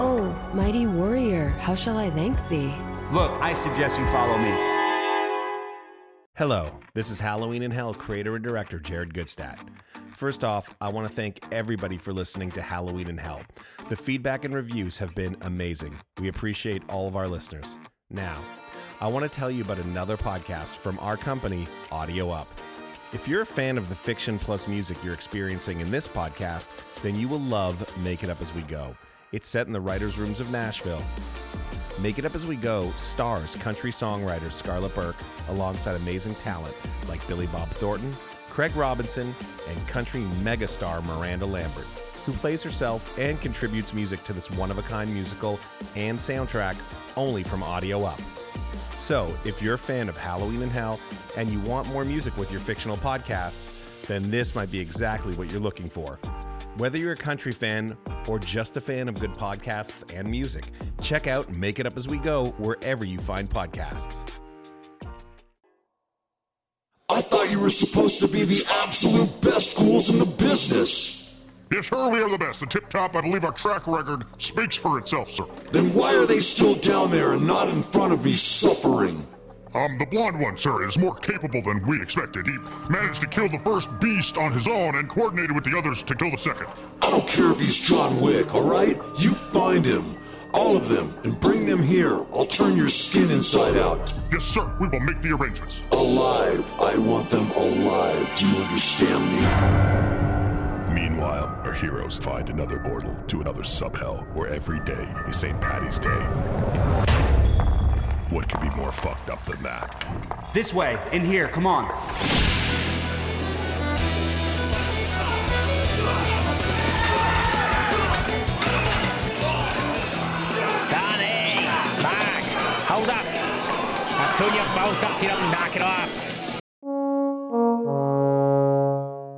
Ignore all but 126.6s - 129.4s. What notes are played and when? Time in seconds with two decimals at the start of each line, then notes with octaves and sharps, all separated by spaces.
126.85 C#4
127.52 A#3
127.86 C#3